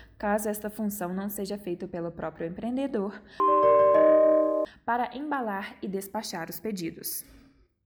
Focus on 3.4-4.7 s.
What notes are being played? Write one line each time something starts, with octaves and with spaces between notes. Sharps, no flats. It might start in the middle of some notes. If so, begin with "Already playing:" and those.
Already playing: D#4 G4 C6
D5
A#4 D5
D5
D#4 D#5
D#4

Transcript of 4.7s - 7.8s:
para embalar e despachar os pedidos.